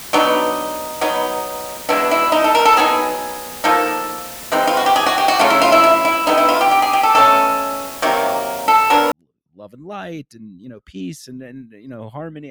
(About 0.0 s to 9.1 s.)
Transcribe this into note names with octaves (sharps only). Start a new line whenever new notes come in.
F#3 B3 D4 D#4
F#3 B3 D#4
B2 G#3 B3 D4 E4
E4
D#4
A4
A#4
A4
F#3 B3 D#4 G#4
F3 A#3 D#4 A4
E3 G#3 C4 D#4
F4
F#4
G4
G#4
F#4
G4
F#4
C#3 F#3 A3 F4
E4
F4
E4
E4
E4
D3 G3 B3 D#4
E4
F4
G4
G4
G#4
G4
A4
B2 F#3 A3 C#4 A4
C3 D#3 F#3 A#3
A4
F#3 B3 D4 A#4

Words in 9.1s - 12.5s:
love and light and you know peace and and you know harmony.